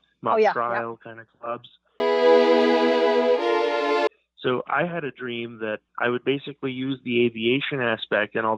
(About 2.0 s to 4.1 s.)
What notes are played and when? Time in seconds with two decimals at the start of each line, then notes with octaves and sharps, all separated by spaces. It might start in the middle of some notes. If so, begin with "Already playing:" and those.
Already playing: B3 E4 G#4
2.19 B4
2.59 B4
3.38 D4 F4 A4 A#4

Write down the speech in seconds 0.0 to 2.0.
mock Oh, yeah, trial kind of clubs.